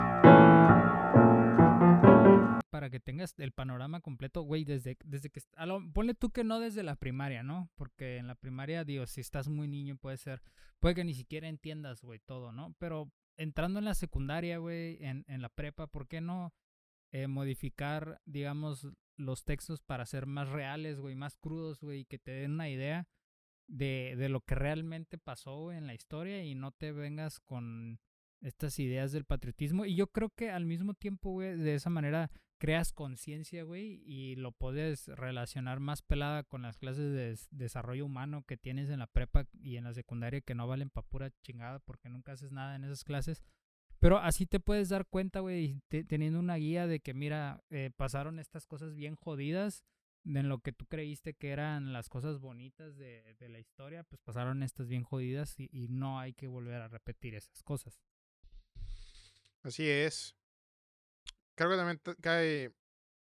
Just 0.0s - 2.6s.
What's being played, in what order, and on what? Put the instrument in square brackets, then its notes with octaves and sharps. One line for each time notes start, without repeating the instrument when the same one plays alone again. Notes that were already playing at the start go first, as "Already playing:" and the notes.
Already playing: [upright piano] A#1
[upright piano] A#2 A3 C#4 [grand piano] E3
[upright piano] A#1
A#2 A3 C#4
[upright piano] A#1 [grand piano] E3
[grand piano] F3
[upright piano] A#2 A3 C#4 [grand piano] G3
[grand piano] G3